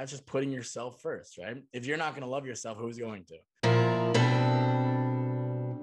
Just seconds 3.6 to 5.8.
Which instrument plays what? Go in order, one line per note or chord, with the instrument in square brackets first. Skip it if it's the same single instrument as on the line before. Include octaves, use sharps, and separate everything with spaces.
[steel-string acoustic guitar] A#2 F3 E4 A#4
B2 G3 C4 D4 A4